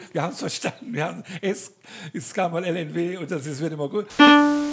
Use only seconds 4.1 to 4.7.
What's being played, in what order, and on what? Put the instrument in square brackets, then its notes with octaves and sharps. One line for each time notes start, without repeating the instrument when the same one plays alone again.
[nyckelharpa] D4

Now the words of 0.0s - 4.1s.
Wir haben es verstanden. Wir haben es, es kam mal LNW und das wird immer gut.